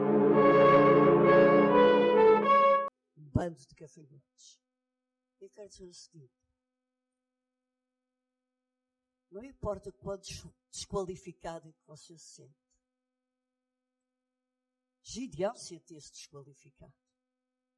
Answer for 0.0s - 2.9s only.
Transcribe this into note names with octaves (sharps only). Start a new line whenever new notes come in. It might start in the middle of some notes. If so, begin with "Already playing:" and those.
Already playing: D3 F3 G#3
C#5
C#5
B4
A4
C#5